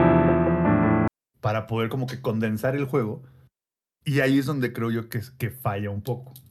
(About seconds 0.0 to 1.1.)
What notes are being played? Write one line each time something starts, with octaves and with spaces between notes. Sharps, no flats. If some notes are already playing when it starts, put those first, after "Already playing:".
Already playing: E2 C3 F3 D4 E4
E2
F3
F3
A2 D4
A2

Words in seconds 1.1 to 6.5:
para poder como que condensar el juego. Y ahí es donde creo yo que, falla un poco.